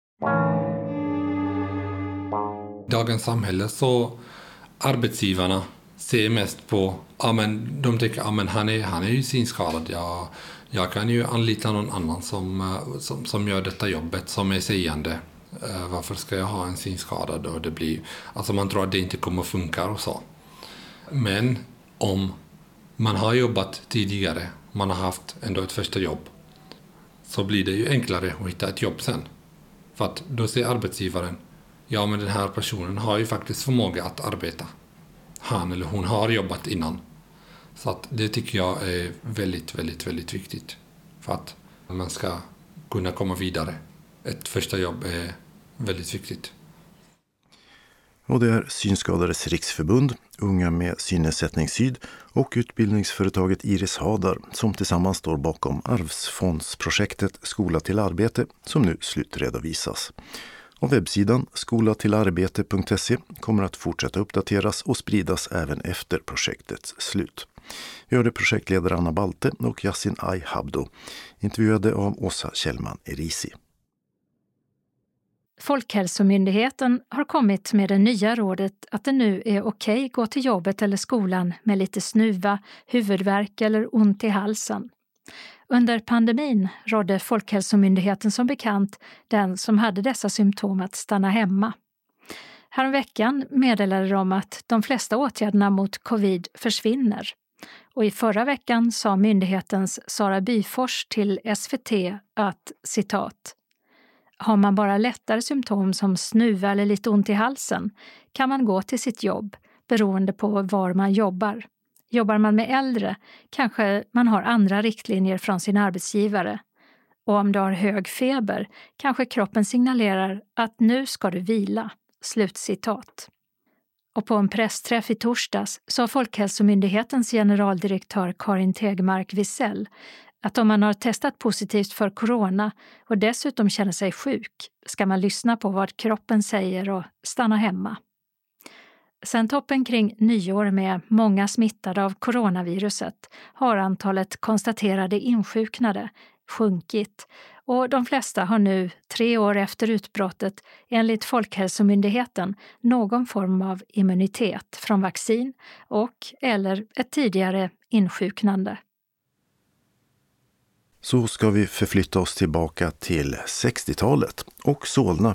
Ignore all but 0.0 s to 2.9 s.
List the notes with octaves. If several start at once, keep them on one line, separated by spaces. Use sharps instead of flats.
D#2 A2 D3 E3 C#4
G2 D4 G#4
G#2